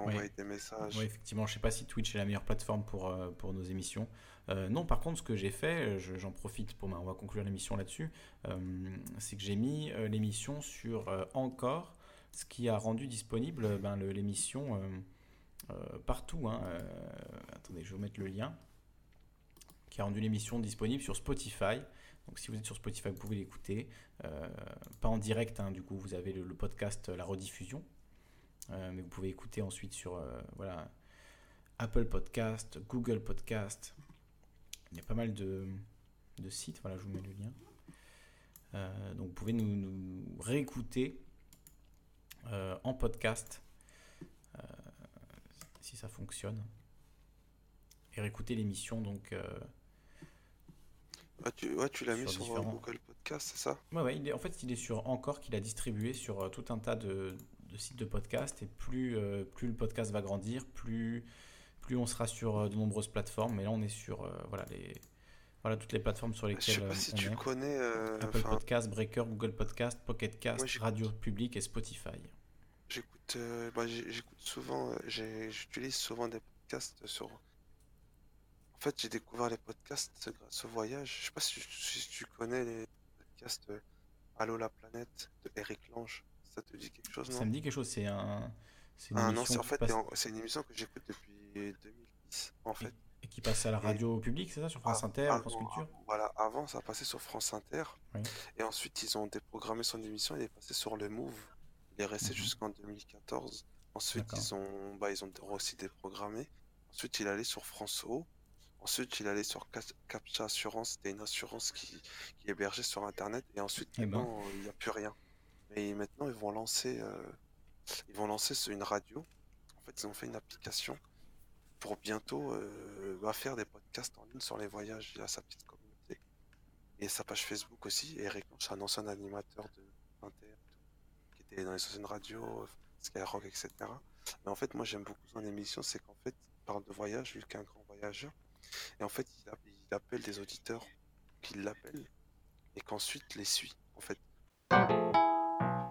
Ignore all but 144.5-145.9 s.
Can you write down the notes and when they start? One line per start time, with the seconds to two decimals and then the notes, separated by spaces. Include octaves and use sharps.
144.71 B1 A#2 G3 G4 C5 F#5
144.89 F3 A3 G#4
145.14 E4 G#5
145.60 B1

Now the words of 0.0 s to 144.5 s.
Oui. envoyer des messages. Oui, effectivement, je sais pas si Twitch est la meilleure plateforme pour, euh, pour nos émissions. Euh, non, par contre, ce que j'ai fait, euh, je- j'en profite pour, on va conclure l'émission là-dessus, euh, c'est que j'ai mis euh, l'émission sur euh, Encore, ce qui a rendu disponible ben, l'émission euh, euh, partout. hein. Euh, attendez, je vais vous mettre le lien. Qui a rendu l'émission disponible sur Spotify. Donc si vous êtes sur Spotify, vous pouvez l'écouter. Pas en direct, hein, du coup, vous avez le, podcast, la rediffusion. Mais vous pouvez écouter ensuite sur voilà, Apple Podcast, Google Podcast. Il y a pas mal de, sites. Voilà, je vous mets le lien. Donc vous pouvez nous réécouter euh, en podcast euh, si ça fonctionne. Et réécouter l'émission donc. euh, Ouais, tu, ouais, tu l'as mis Sur différents- Google Podcast, c'est ça? Ouais, ouais, il est, en fait, il est sur Encore qu'il a distribué sur tout un tas de, de sites de podcast. Et plus, plus le podcast va grandir, plus, plus on sera sur de nombreuses plateformes. Mais là, on est sur voilà, les, voilà, toutes les plateformes sur Je sais lesquelles pas euh, si on tu est. connais. euh, Apple enfin, Podcast, Breaker, Google Podcast, Pocket Cast, Moi, Radio Public et Spotify. J'écoute euh, bah, j'écoute souvent, euh, j'utilise souvent des podcasts sur. En fait, j'ai découvert les podcasts grâce au voyage. Je sais pas si, si tu connais les podcasts Allô la planète de Eric Lange. Ça te dit quelque chose, Ça me dit quelque chose, c'est un, c'est une Ah non, émission c'est en qui fait passe, en- c'est une émission que j'écoute depuis 2010, en fait. et qui passe à la Et- radio publique, c'est ça, sur France Inter, avant- France Culture? Voilà, avant ça passait sur France Inter. Oui. Et ensuite ils ont déprogrammé son émission, il est passé sur le Move. Il est resté Mhm. jusqu'en 2014. Ensuite ils ont bah, ils ont aussi déprogrammé. Ensuite il allait sur France O. Ensuite il allait sur Cap- Captcha Assurance, c'était une assurance qui, qui hébergeait sur internet. Et ensuite Eh ben. maintenant il n'y a plus rien. Mais maintenant ils vont lancer euh, ils vont lancer une radio. En fait ils ont fait une application pour bientôt euh, va faire des podcasts en ligne sur les voyages. Il a sa petite communauté. Et sa page Facebook aussi. Et c'est un ancien animateur de Inter, qui était dans les anciennes radios, Skyrock, etc. Mais en fait, moi, j'aime beaucoup son émission, c'est qu'en fait, il parle de voyage, vu qu'un grand voyageur. Et en fait, il, il appelle des auditeurs qui l'appellent et qu'ensuite les suit, en fait.